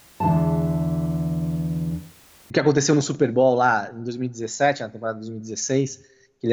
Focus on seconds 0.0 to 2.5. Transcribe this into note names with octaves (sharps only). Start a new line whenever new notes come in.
E2 D3 E3 G#3 A5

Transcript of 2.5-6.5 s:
que aconteceu no Super Bowl lá em 2017, na temporada de 2016, que ele